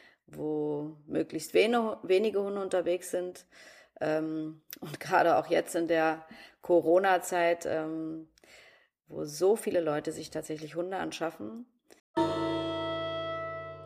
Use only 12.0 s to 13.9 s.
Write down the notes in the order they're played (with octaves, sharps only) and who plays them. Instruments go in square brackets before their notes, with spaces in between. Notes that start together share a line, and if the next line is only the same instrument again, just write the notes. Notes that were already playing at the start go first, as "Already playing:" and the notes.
[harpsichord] F#2 D3 C#4 [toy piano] E4 [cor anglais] E5